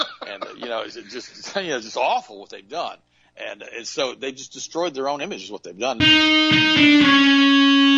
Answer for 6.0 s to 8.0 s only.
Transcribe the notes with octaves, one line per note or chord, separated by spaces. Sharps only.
D#4
D#4
D4
C#4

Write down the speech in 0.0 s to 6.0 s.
and uh, you know, it's just you know, it's just awful what they've done. And, and so they just destroyed their own image is what they've done.